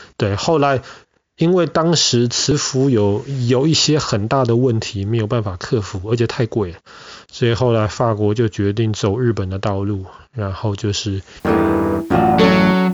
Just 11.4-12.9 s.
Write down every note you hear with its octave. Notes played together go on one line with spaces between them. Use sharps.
E2 G2 D#3 E3 A3
A1 F#2 D4 F4 F#4
F#3 C#4 A4